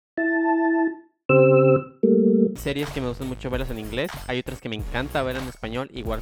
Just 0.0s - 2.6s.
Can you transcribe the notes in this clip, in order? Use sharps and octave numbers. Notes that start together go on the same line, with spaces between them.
E4 A5
C#3 C4 G4 C5 E6
G3 A3 A#3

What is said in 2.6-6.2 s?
series que me gustan mucho verlas en inglés, hay otras que me encanta ver en español, igual